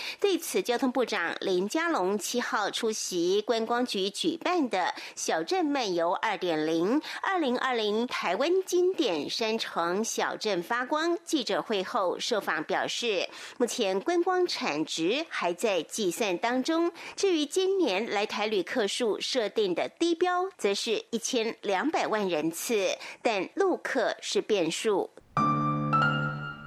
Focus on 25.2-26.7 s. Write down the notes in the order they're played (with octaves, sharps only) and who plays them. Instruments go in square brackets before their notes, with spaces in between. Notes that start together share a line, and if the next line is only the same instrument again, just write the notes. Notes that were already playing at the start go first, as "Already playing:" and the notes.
[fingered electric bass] D3 A3 D4 [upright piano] D6
[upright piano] E6
F6